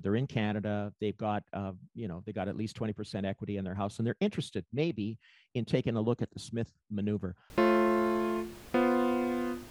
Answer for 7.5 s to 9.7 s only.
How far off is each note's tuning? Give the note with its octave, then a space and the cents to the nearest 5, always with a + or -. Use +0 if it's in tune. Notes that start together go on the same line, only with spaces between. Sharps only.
A3 +0 F4 +0 C#5 -40
B3 +0 F4 +0 C5 +0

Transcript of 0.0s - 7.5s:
They're in Canada. They've got, uh, you know, they got at least 20% equity in their house and they're interested maybe in taking a look at the Smith maneuver.